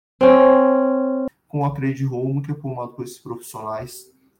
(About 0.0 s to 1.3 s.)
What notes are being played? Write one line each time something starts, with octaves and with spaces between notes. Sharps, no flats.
C4 C#4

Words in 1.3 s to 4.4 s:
com a Credit Home, que é formado por esses profissionais